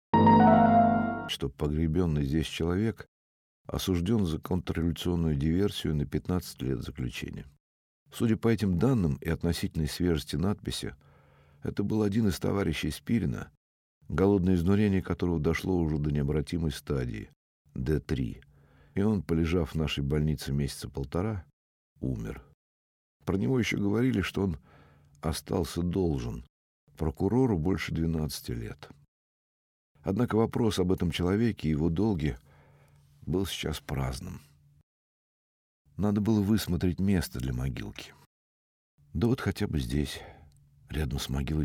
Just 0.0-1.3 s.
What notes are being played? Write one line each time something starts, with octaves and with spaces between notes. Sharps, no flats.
G1 G2 E3 A3 A#5
A#5
F#5
E5
F5
F5